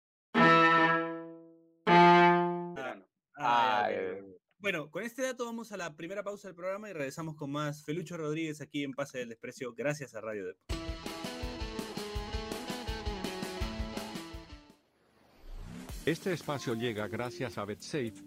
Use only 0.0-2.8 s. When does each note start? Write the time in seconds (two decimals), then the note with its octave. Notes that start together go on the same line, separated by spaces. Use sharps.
0.35 E3
1.87 F3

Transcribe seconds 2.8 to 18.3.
veterano. Ah, Ay. Bueno, con este dato vamos a la primera pausa del programa y regresamos con más Felucho Rodríguez aquí en Pase del Desprecio, gracias a Radio Dep. Este espacio llega gracias a BetSafe.